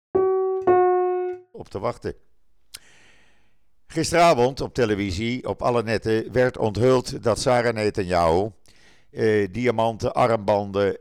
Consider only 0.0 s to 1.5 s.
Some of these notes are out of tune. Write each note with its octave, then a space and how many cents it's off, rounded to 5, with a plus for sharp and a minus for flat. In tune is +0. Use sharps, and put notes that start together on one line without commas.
F#4 +40
F#4 -35